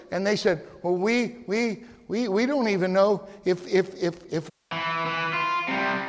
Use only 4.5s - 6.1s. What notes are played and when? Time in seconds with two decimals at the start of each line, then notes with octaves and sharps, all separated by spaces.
4.72 E3
5.06 E3
5.33 F4
5.68 C3 G3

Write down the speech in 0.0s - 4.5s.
And they said, Well, we, we, we, we don't even know if, if, if, if